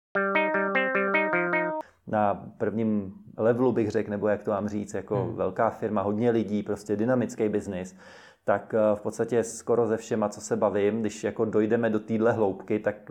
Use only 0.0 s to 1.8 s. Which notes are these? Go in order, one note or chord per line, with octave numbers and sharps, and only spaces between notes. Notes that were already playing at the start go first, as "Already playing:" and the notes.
G3
D#4
G3
C4
G3
D#4
F3
D#4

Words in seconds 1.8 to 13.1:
na prvním levelu bych řekl, nebo jak to mám říct, jako hmm. velká firma, hodně lidí, prostě dynamický biznis, tak eh, v podstatě skoro ze všema, co se bavím, když jako dojdeme do téhle hloubky, tak